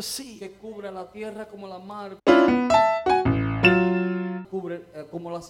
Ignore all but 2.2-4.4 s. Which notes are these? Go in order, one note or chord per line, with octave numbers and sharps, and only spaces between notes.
C#4 D4 E4 F4
B3
E5 A5
F#4 G#5
A1
F#3 F4 A6 E7